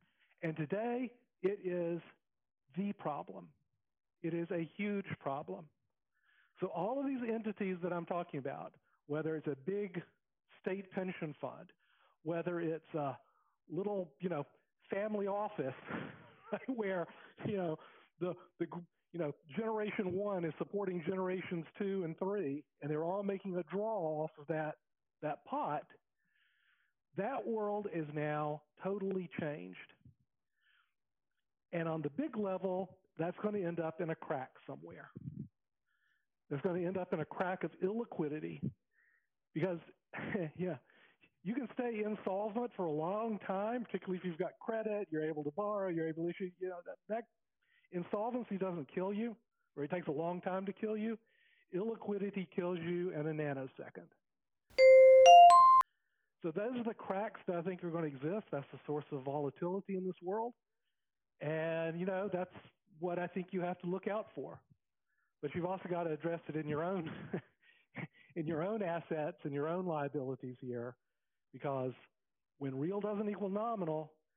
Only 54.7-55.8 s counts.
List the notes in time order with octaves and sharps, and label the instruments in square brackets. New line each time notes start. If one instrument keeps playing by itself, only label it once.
[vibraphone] C5
F5
C6